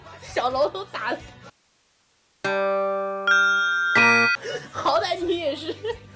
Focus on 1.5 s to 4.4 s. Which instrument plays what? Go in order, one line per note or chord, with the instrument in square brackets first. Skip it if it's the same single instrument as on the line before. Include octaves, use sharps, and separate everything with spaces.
[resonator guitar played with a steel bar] G3
[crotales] F6 G6
[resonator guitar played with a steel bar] A#2 A#3 A#4 [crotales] B6 D#7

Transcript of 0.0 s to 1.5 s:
小喽啰打，